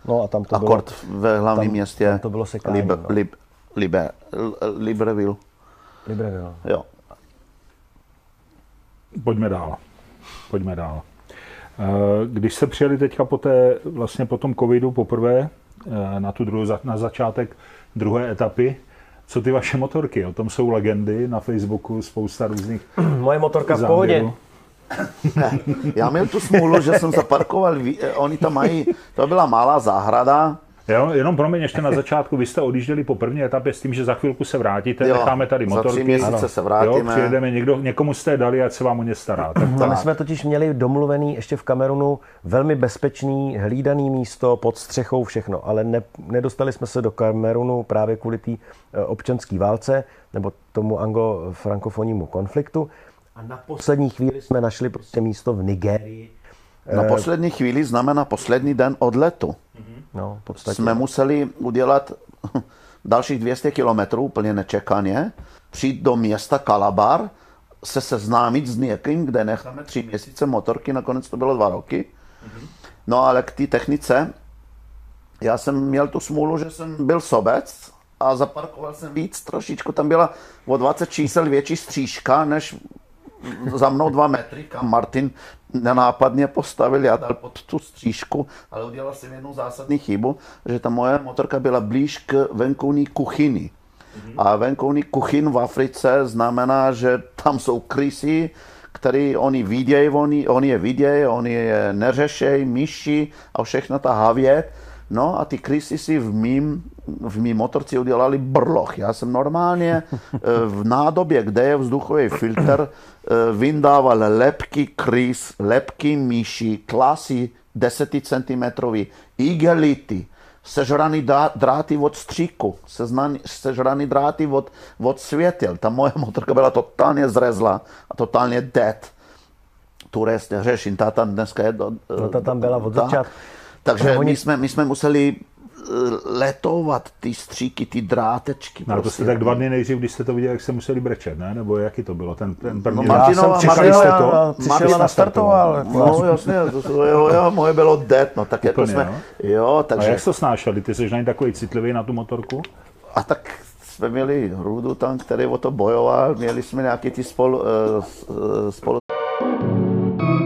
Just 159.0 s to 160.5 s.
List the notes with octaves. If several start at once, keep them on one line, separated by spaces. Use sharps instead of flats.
A#4 C5 D5 F#5
A#3 B3 D#4 G4 C#5
A2 C#3 F#3
C3 E3 D#4 E4 C#6 D#6